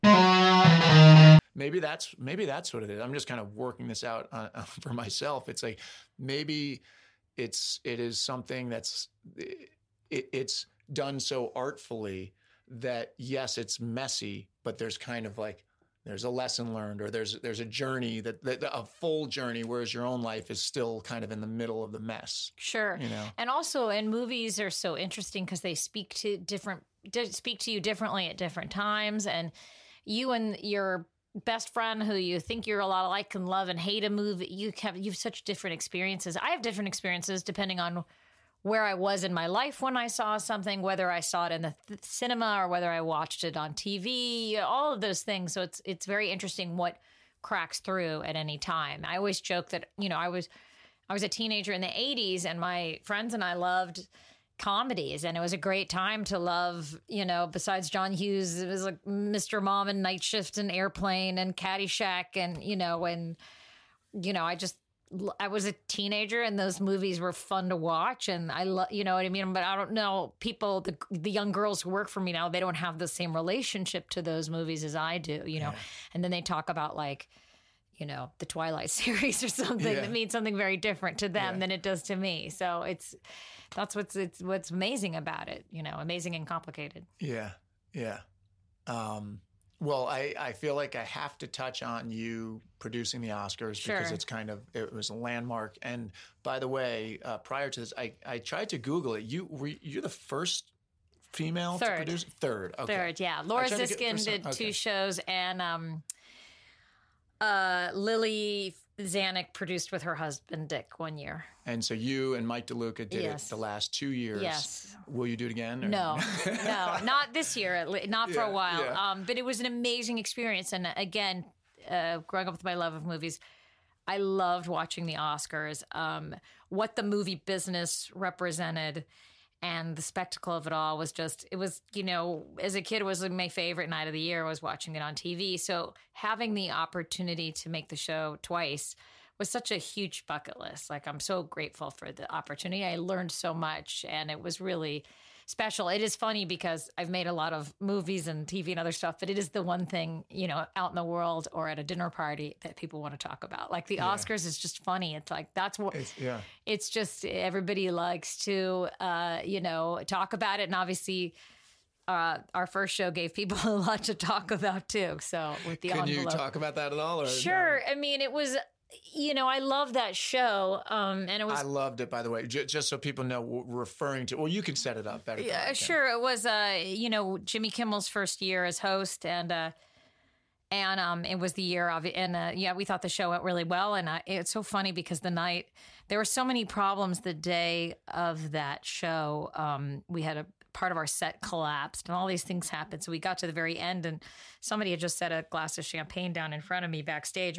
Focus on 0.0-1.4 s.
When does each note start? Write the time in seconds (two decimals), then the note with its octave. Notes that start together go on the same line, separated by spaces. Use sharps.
0.04 G#3
0.13 F#3
0.64 E3
0.81 E3
0.89 D#3
1.16 D#3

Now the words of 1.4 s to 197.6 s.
Maybe that's maybe that's what it is. I'm just kind of working this out uh, for myself. It's like maybe it's it is something that's it, it's done so artfully that yes, it's messy, but there's kind of like there's a lesson learned or there's there's a journey that, that a full journey whereas your own life is still kind of in the middle of the mess Sure. You know? And also, and movies are so interesting because they speak to different, speak to you differently at different times. And you and your best friend who you think you're a lot alike can love and hate a movie. You have, you have such different experiences. I have different experiences depending on where I was in my life when I saw something, whether I saw it in the th- cinema or whether I watched it on TV, all of those things. So it's it's very interesting what cracks through at any time. I always joke that, you know, I was I was a teenager in the 80s and my friends and I loved comedies and it was a great time to love, you know, besides John Hughes, it was like Mr. Mom and Night Shift and Airplane and Caddyshack and, you know, and you know, I just I was a teenager and those movies were fun to watch and I love you know what I mean? But I don't know people the the young girls who work for me now they don't have the same relationship to those movies as I do you know? And then they talk about like you know the Twilight series or something Yeah. that means something very different to them Yeah. than it does to me. So it's that's what's it's what's amazing about it you know amazing and complicated. Yeah. Yeah. Um, well I, I feel like i have to touch on you producing the oscars because it's kind of it was a landmark and by the way uh, prior to this i, I tried to google it you were you're the first female to Third. produce third okay Third, yeah. Laura I tried to get- Ziskin did okay. two shows, and um, uh, Lili Zanuck produced with her husband Dick one year. and so you and mike deluca did Yes. it the last two years Yes. will you do it again or- No, no, not this year, not for Yeah, a while. yeah. Um, but it was an amazing experience. And again, uh, growing up with my love of movies, I loved watching the Oscars. Um, what the movie business represented and the spectacle of it all was just it was you know as a kid it was my favorite night of the year was watching it on tv so having the opportunity to make the show twice was such a huge bucket list. Like i'm so grateful for the opportunity. I learned so much and it was really special. It is funny because i've made a lot of movies and tv and other stuff but it is the one thing you know out in the world or at a dinner party that people want to talk about. Like the oscars is just funny. It's like that's what It's- yeah. it's just everybody likes to uh, you know talk about it. And obviously uh, our first show gave people a lot to talk about too. So with the can you talk about that at all or sure. I mean it was you know i love that show um, and it was I loved it, by the way. J- just so people know, referring to. Well, you can set it up better. Yeah, sure. It was, uh, you know, Jimmy Kimmel's first year as host, and uh, and um, it was the year of, and uh, yeah, we thought the show went really well. And uh, it's so funny because the night there were so many problems the day of that show. Um, we had a part of our set collapsed, and all these things happened. So we got to the very end, and somebody had just set a glass of champagne down in front of me backstage.